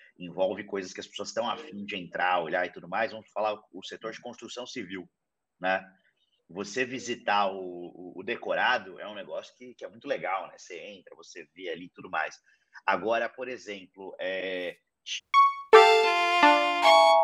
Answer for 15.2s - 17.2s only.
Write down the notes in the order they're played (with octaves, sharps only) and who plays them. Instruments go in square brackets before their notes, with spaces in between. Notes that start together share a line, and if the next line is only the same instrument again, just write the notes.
[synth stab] C#6
[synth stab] G4 A4 [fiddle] F5 A5
[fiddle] F4
[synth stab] D4
[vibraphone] E5 G#5 A#5 [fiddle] C#6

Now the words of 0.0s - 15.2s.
envolve coisas que as pessoas estão afim de entrar, olhar e tudo mais, vamos falar o setor de construção civil, né? Você visitar o, o decorado é um negócio que, que, é muito legal, né? Você entra, você vê ali e tudo mais. Agora, por exemplo, é,